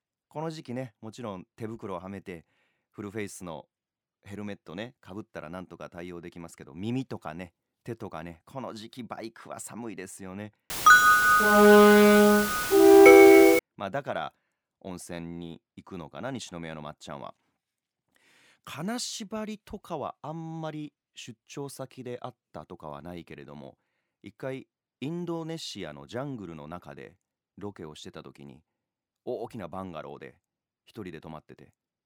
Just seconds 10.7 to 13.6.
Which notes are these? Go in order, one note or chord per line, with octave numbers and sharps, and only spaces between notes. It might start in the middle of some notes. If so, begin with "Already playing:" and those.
D#6 F#6
G#3
E4 G4
B4 C#7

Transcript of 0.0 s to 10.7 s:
この時期ねもちろん手袋をはめてフルフェイスのヘルメットねかぶったらなんとか対応できますけど耳とかね手とかねこの時期バイクは寒いですよね。